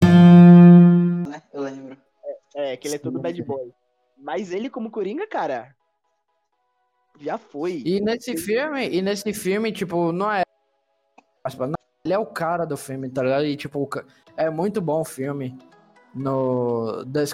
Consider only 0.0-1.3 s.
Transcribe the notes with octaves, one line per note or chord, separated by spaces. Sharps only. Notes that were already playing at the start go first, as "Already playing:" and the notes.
F3